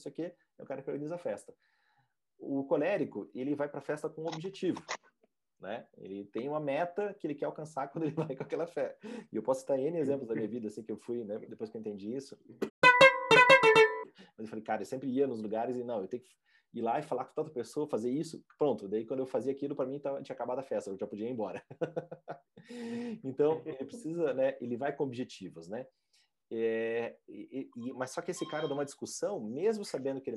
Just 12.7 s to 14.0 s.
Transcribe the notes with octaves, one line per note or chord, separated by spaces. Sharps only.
B4
C5
A4
B4
C5
A4
A4